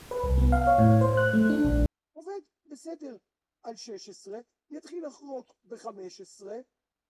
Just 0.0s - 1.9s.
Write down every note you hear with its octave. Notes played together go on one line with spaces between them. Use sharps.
B4
C2
B3
F5
C#5
A2
C5
F#6
A3
D4
A#1